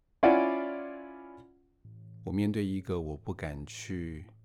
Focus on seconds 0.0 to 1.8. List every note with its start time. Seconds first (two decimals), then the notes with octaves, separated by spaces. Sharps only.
0.23 C#4 E4 F4 D5 F#5